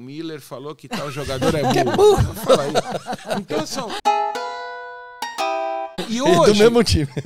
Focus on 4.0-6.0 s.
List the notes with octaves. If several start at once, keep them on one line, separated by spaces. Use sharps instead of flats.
G#4 E5 A5
B4 F5
A#5
E4 G4 E5 D#6